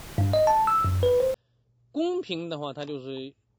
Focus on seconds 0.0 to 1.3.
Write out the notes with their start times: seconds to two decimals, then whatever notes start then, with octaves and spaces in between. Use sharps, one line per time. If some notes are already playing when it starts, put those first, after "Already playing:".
0.18 G2
0.33 D#5
0.47 A5
0.67 E6
0.84 F#2
1.03 B4
1.20 C5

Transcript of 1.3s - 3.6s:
公平的话，它就是